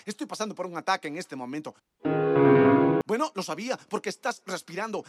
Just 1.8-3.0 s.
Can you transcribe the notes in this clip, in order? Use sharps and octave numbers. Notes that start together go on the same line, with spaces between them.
D#3 C#4 F4 G#4 B4
C#3
C3
C3
C#3
D#3
E3